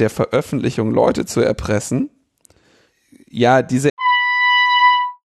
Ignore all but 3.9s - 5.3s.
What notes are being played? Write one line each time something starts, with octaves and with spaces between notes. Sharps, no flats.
B5